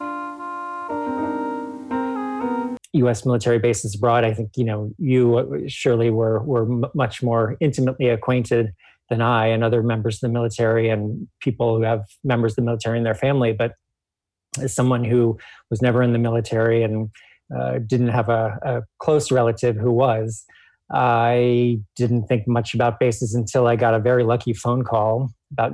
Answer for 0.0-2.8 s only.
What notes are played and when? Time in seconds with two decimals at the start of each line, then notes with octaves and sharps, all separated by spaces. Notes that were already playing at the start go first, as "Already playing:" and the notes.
Already playing: D4 F4
0.39 F4
0.89 D4 A#4
1.06 C4
1.17 D#4
1.23 D4
1.91 C4 A#4
2.16 G#4
2.41 B3 A#4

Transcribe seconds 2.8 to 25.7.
U.S. military bases abroad. I think you know you surely were were much more intimately acquainted than I and other members of the military and people who have members of the military in their family. But as someone who was never in the military and uh, didn't have a, a, close relative who was, I didn't think much about bases until I got a very lucky phone call about